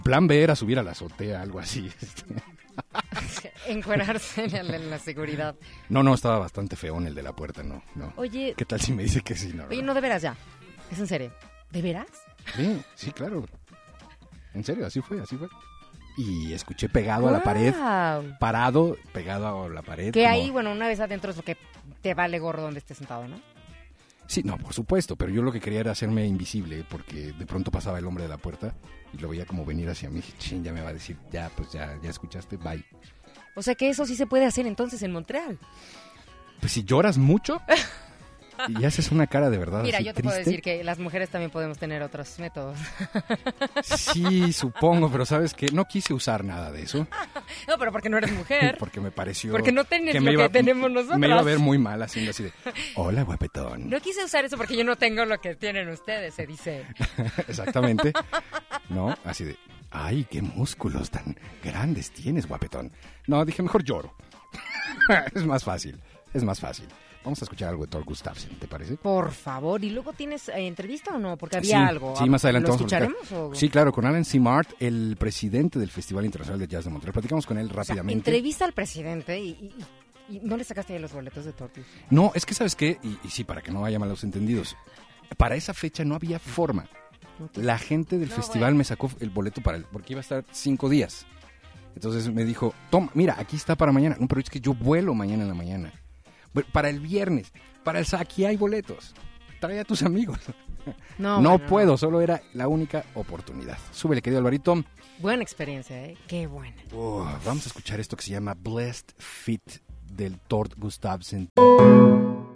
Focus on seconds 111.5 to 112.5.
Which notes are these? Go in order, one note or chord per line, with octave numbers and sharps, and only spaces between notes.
B3 B4
B2 G#3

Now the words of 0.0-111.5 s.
plan B era subir a la azotea, algo así. Este. Encuerarse en, la seguridad. No, no, estaba bastante feón el de la puerta, no, no. Oye. ¿Qué tal si me dice que sí? No, oye, no, de veras ya. Es en serio. ¿De veras? Sí, sí, claro. En serio, así fue, así fue. Y escuché pegado a la pared, parado, pegado a la pared. Que como- ahí, bueno, una vez adentro es lo que te vale gorro donde estés sentado, ¿no? Sí, no, por supuesto, pero yo lo que quería era hacerme invisible, porque de pronto pasaba el hombre de la puerta y lo veía como venir hacia mí. Chin, ya me va a decir, ya, pues ya, ya escuchaste, bye. O sea que eso sí se puede hacer entonces en Montreal. Pues si lloras mucho y haces una cara de verdad Mira, yo te puedo decir que las mujeres también podemos tener otros métodos. Sí, supongo, pero sabes que no quise usar nada de eso. no, pero porque no eres mujer. Porque me pareció. Porque no tienes que lo que tenemos nosotras. Me iba a ver muy mal haciendo así de. Hola, guapetón. No quise usar eso porque yo no tengo lo que tienen ustedes, se dice. Exactamente. ¿No? Así de. Ay, qué músculos tan grandes tienes, guapetón. No, dije, mejor lloro. es más fácil. Es más fácil. Vamos a escuchar algo de Thor Gustafsson, ¿te parece? Por favor, ¿y luego tienes eh, entrevista o no? Porque Sí, había algo. Sí, más adelante ¿Lo vamos a escucharemos o...? Sí, claro, con Alan Simart, el presidente del Festival Internacional de Jazz de Montreal. Platicamos con él O sea, rápidamente. entrevista al presidente y, y- y- y no le sacaste los boletos de Tortus. No, es que sabes qué, y, y sí, para que no haya malos entendidos, para esa fecha no había forma. La gente del No, festival bueno. me sacó el boleto para el, porque iba a estar cinco días. Entonces me dijo, toma, mira, aquí está para mañana. No, pero es que yo vuelo mañana en la mañana. Para el viernes, para el aquí hay boletos. Trae a tus amigos. No, No, bueno, puedo, solo era la única oportunidad. Súbele, querido Alvarito. Buena experiencia, ¿eh? Qué buena. Oh, vamos a escuchar esto que se llama Blessed Fit del Tord Gustavsen